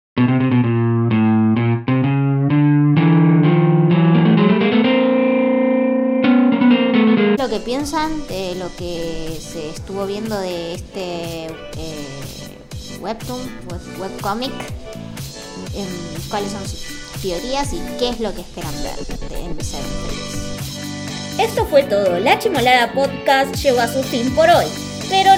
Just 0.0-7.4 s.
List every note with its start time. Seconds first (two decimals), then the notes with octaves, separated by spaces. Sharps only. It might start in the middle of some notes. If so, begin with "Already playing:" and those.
0.18 B2
0.28 C3
0.40 C3
0.51 B2
0.64 A#2
1.11 A2
1.56 A#2
1.88 C3
2.04 C#3
2.50 D3
2.97 D3 E3
3.43 D#3 F3
3.91 E3 F#3
4.15 A#3
4.25 A3
4.37 F#3 G#3
4.49 G3 A3
4.60 G#3 A#3
4.72 A3 B3
4.84 A#3 C4
6.24 B3 C#4
6.52 A#3
6.61 B3
6.71 A#3 C4
6.94 A3 B3
7.07 B3
7.17 G#3 A#3